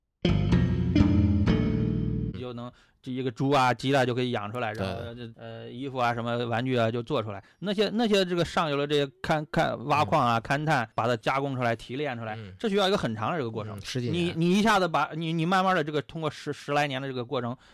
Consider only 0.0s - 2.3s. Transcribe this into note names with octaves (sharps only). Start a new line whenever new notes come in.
G1 F3
B1 F2 B2
F2 G#2 D4
D#1 A#1 D#3 A3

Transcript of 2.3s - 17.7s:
你就能这一个猪啊、鸡啊就可以养出来，对然后这呃衣服啊、什么玩具啊就做出来。那些那些这个上游的这些勘勘挖矿啊、勘探，把它加工出来、提炼出来，嗯这需要一个很长的这个过程嗯。十几你年，你一下子把你你慢慢的这个通过十十来年的这个过程，